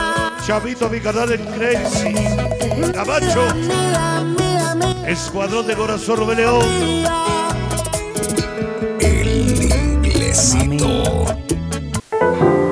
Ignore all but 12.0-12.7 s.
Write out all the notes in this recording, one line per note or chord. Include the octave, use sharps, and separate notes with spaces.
A4
F2 B4
D3 F3 G4